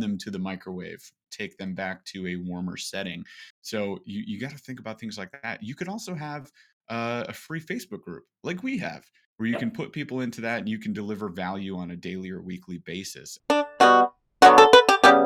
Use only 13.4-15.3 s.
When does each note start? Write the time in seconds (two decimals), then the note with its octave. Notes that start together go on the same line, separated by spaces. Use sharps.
13.50 D4
13.80 B2 G3 B3 F#4
14.42 D3 F#3 B3 F#4
14.58 A4
14.73 B4
14.89 G4
15.04 C#3 G3 B3 G4